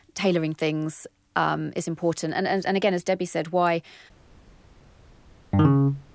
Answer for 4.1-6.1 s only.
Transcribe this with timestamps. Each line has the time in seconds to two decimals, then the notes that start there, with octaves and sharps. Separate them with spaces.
5.53 G2
5.59 D#3
5.65 C#3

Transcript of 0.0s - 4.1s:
tailoring things um, is important. And, and, and again, as Debbie said, why